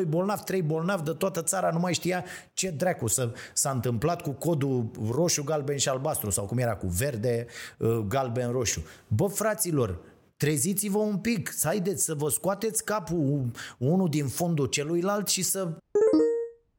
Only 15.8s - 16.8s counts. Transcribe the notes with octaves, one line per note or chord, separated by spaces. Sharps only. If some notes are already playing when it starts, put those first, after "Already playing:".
G#4
A4
C5
D#4
A#4